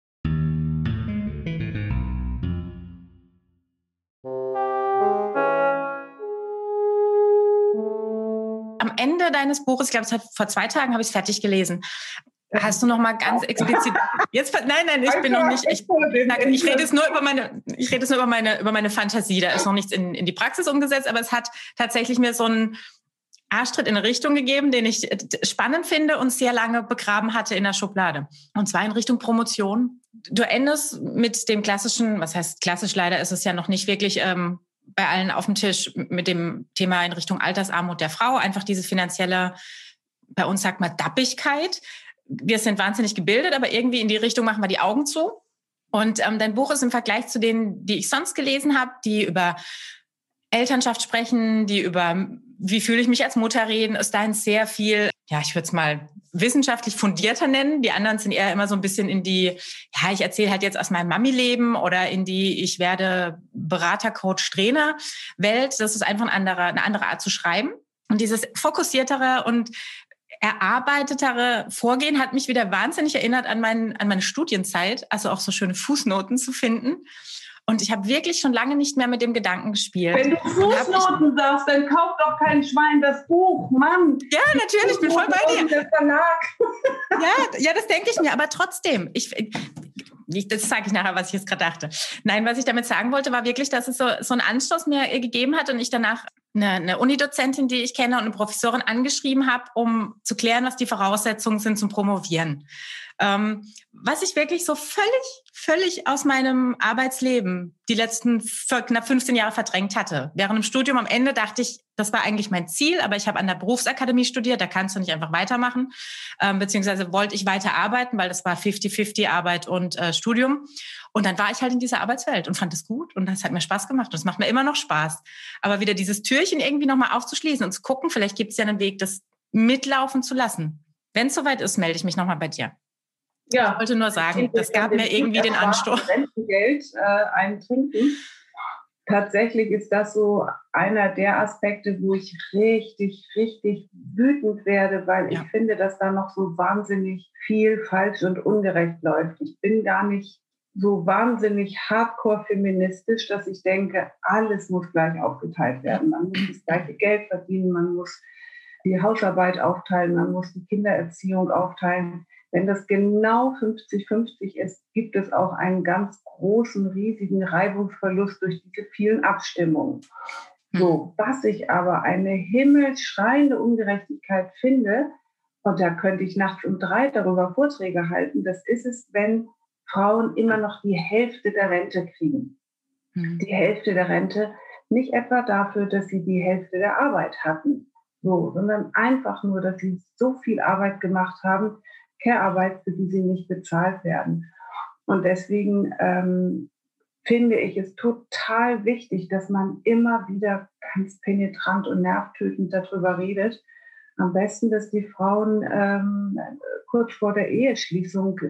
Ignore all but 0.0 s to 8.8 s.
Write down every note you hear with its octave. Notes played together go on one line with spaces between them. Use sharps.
D#2
A2
G#3
D2
E3
A2
G#2
B1
F2
C3
G4
G#3
E3 C#4
G#4
A3